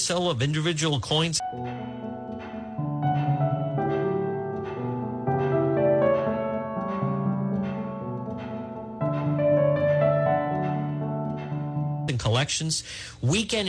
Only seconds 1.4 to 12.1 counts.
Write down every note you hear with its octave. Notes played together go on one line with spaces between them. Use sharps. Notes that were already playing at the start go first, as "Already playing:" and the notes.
Already playing: F#5
B2
A3
A3
A3
A3
D3
C#3 F#5
C#3
E5
C#3
A2 G4
F#3
A3
A3
B2
A3
C#3 G4
E3 E5
A3 D5
A3 C#5
A3
A3
G3
C#3
G3
A3
A3
B2
A3
A3
A3
D3 E5
E5
D3
D5
D3
C#5
D3 D5
A3 E5
D3 F#5
F#3
A3
A3
A3
D3
D3